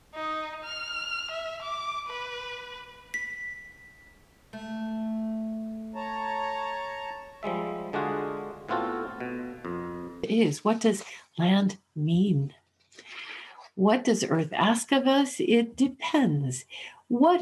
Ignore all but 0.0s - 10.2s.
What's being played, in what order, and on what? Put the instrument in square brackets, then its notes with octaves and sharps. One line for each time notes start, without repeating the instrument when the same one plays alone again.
[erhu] D#4
F6
E5
D6
B4
[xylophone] B6
[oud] A3
[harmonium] C#5 A5 A#5
[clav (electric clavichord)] F3 G3 G#3 E5
D3 G#3 D4 F4 F#4 G#4
A2 B3 C4 F4 F#4 A4
B2
F2